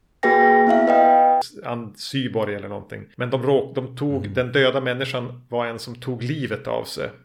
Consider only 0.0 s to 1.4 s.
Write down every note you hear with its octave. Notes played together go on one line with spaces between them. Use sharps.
A#3 F#4 G#4 B4 G5 A#6
B3 E4 E5 F5
B4 D#5 G5